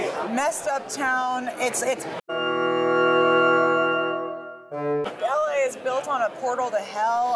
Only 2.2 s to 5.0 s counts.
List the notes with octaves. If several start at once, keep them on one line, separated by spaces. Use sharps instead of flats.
B2 E3 F#4 F6
D3